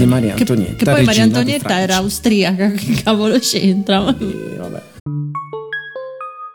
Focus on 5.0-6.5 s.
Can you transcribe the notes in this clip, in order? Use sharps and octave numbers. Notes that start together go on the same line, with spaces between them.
D3
C#6
A4
G#6
C5
D#6